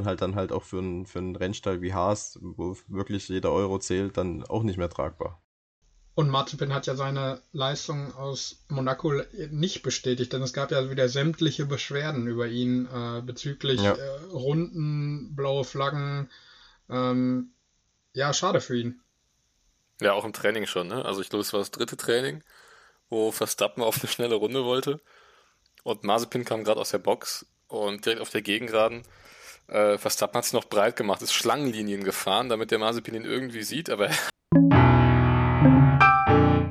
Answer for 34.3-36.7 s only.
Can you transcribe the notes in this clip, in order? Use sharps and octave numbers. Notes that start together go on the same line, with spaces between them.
E3 C#4
B1 E2 B2
D3 C4
C#3
G5 D6 E6 G6 D7
F2 A#2 D3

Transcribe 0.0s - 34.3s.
halt dann halt auch für einen für einen Rennstall wie Haas, wo wirklich jeder Euro zählt, dann auch nicht mehr tragbar. Und Mazepin hat ja seine Leistung aus Monaco nicht bestätigt, denn es gab ja wieder sämtliche Beschwerden über ihn äh, bezüglich ja. äh, Runden, blaue Flaggen. Ähm, ja, schade für ihn. Ja, auch im Training schon, ne? Also ich glaube, es war das dritte Training, wo Verstappen auf eine schnelle Runde wollte. Und Mazepin kam gerade aus der Box und direkt auf der Gegengraden äh, Verstappen hat sich noch breit gemacht, ist Schlangenlinien gefahren, damit der Mazepin ihn irgendwie sieht, aber er